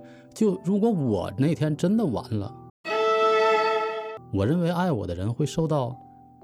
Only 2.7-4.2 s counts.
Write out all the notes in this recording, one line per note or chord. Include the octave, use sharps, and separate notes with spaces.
A4 E5